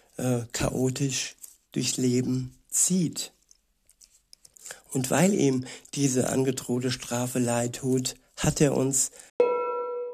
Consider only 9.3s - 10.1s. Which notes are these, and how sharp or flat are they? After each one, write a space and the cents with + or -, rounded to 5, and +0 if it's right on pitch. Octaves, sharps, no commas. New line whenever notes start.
B4 -25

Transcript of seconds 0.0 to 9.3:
äh, chaotisch durchs Leben zieht. Und weil ihm diese angedrohte Strafe leid tut, hat er uns